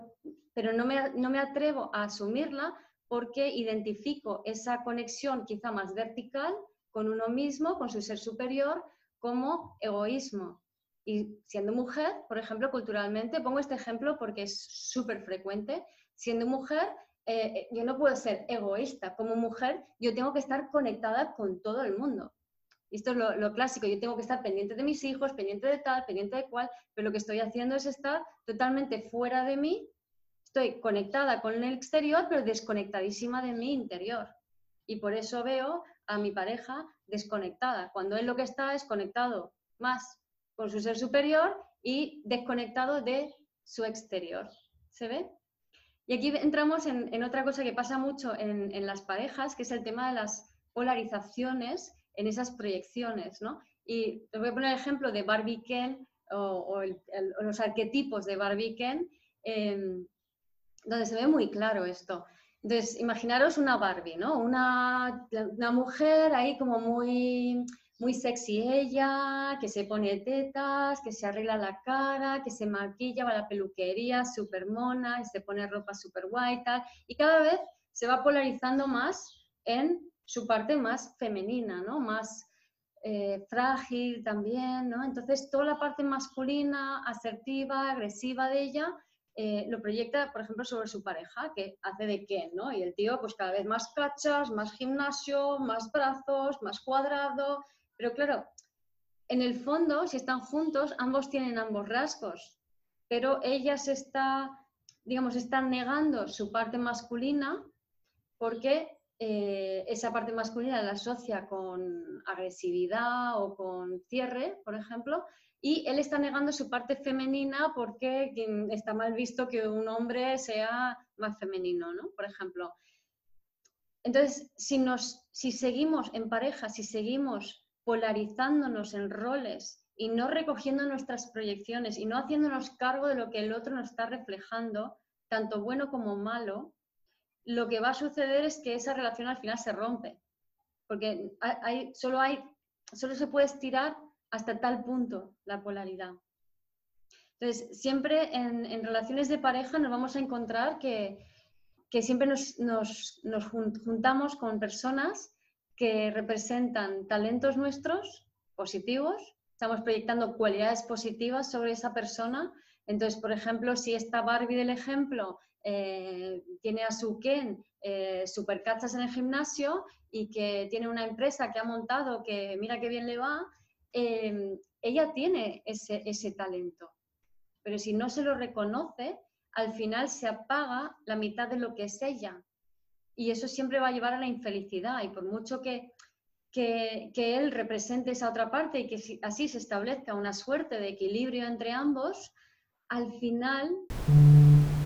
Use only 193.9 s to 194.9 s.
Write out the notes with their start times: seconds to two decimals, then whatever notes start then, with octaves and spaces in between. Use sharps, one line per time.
194.08 D3